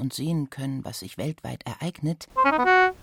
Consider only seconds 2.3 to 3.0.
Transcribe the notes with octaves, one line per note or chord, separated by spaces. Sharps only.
C5
C#4
D#4
B3
F#4